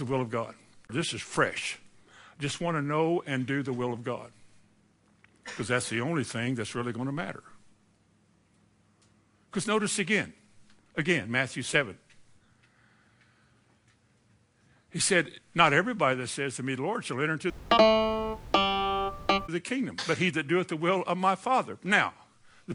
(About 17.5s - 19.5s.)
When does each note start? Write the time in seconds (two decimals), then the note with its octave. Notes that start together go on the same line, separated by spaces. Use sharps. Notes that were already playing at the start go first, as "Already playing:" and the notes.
17.71 A#3
17.79 A3
18.54 G3
19.29 G3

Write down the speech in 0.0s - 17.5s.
the will of God. This is fresh. I just want to know and do the will of God. Because that's the only thing that's really going to matter. Because notice again, again, Matthew 7. He said, Not everybody that says to me, Lord, shall enter into